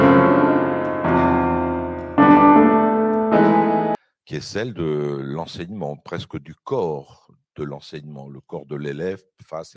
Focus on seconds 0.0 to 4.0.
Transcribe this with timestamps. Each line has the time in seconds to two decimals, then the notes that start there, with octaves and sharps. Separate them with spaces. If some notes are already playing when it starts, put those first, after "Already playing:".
Already playing: F#2 C#3 F3 A3 C4
0.09 C#4
0.28 D4
0.47 D#4
1.04 E2 C3 F3
2.18 D3 G3 B3 D4
2.37 D4
2.56 A3
3.32 E3 G#3 B3 D#4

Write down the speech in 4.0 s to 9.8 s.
qui est celle de l'enseignement, presque du corps de l'enseignement, le corps de l'élève face